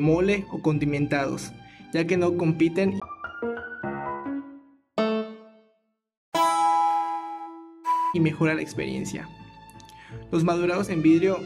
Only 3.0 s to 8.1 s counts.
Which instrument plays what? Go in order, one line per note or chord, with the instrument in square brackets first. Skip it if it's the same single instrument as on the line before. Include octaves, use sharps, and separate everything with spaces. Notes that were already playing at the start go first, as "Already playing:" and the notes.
[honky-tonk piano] D6
F6
A#3
F#6
C#2
B5
C#4
[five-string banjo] A3
[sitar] E4 [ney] G#5
[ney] B5